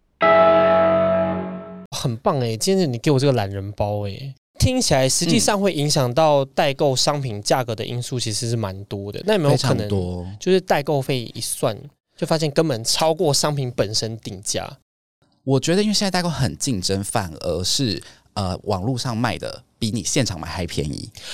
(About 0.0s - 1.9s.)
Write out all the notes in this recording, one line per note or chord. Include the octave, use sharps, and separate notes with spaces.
F#2 G#4 E5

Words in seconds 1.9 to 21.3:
很棒哎！今天你给我这个懒人包哎，听起来实际上会影响到代购商品价格的因素其实是蛮多的。那有没有可能。就是代购费一算，就发现根本超过商品本身定价？我觉得，因为现在代购很竞争，反而是呃网络上卖的比你现场买还便宜。